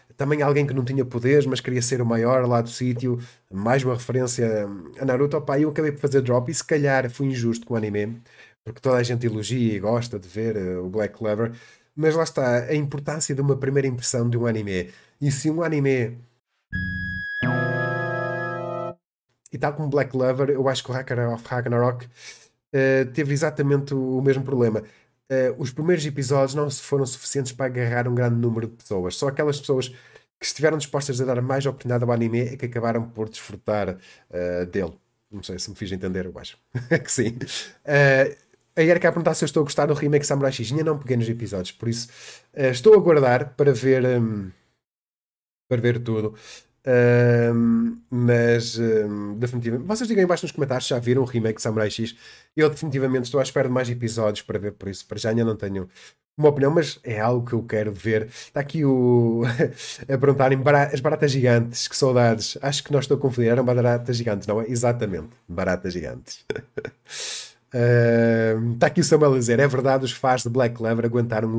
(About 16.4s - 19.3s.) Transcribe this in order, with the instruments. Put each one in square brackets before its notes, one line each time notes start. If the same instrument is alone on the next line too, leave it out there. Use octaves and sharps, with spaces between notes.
[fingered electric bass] D#1 F#2 [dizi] G#6
[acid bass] B2 [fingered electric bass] D#3 B3 C4 [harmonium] F3 D#5 E5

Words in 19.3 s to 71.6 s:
e tal como Black Clover, eu acho que o of Ragnarok uh, teve exatamente o, o mesmo problema. Uh, os primeiros episódios não foram suficientes para agarrar um grande número de pessoas. Só aquelas pessoas que estiveram dispostas a dar mais oportunidade ao anime é que acabaram por desfrutar dele. Não sei se me fiz entender, eu acho que sim. Uh, a Erika a perguntar se eu estou a gostar do remake Samurai X. Ainda não peguei nos episódios, por isso uh, estou a guardar para ver, um, para ver tudo. Um, mas um, definitivamente, vocês digam embaixo nos comentários se já viram o remake Samurai X. Eu definitivamente estou à espera de mais episódios para ver, por isso para já ainda não tenho uma opinião, mas é algo que eu quero ver. Está aqui o a perguntarem as baratas gigantes, que saudades. Acho que nós estou a confundir, eram baratas gigantes, não é? Exatamente, baratas gigantes. Está uh, aqui o Samuel a dizer: é verdade, os fãs de Black Clover aguentaram